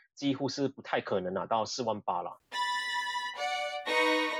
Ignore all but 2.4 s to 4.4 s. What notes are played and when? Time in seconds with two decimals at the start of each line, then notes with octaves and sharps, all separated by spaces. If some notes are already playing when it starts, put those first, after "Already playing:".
2.53 B5 A6
3.36 D5 F#5
3.87 D#4 B4 C#6 A#6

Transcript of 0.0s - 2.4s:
几乎是不太可能拿到四万八了。